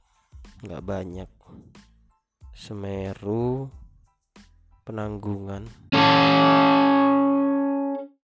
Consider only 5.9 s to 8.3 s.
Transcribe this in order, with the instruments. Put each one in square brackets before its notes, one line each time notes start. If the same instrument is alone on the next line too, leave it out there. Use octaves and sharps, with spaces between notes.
[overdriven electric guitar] C#4 A4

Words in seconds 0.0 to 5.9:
Nggak banyak. Semeru penanggungan.